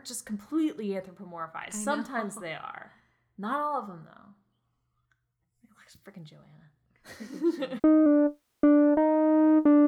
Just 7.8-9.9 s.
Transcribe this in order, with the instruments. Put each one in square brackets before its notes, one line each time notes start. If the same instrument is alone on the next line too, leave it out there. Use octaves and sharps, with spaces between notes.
[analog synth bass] D#4
D4
D4
D#4
D4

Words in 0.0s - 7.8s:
just completely anthropomorphized. Sometimes they are, not all of them though. Like freaking Joanna.